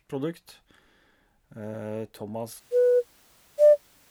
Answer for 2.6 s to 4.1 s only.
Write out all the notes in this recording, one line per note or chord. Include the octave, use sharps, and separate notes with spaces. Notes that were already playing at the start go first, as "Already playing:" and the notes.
B4
D5